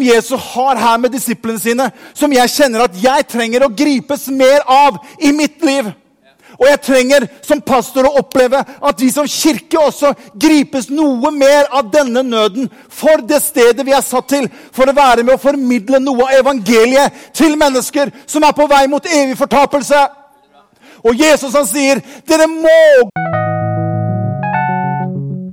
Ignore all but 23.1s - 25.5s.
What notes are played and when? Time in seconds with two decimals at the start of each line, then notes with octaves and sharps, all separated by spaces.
23.16 E3 F#5
23.26 E5
23.32 A2 D#5 F#5
23.47 E3
23.62 A2
23.77 E3
23.93 A2
24.09 F#3
24.24 C#3
24.39 F#3 G#5
24.53 C#3 F#5 A5
24.69 F#3
24.84 C#3
25.00 F#3
25.16 C#3
25.30 F#3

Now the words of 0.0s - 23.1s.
Jesus har her med disiplene sine, som jeg kjenner at jeg trenger å gripes mer av i mitt liv. Og jeg trenger som pastor å oppleve at vi som kirke også gripes noe mer av denne nøden for det stedet vi er satt til, for å være med å formidle noe av evangeliet til mennesker som er på vei mot evig fortapelse. Og Jesus han sier, 'Dere må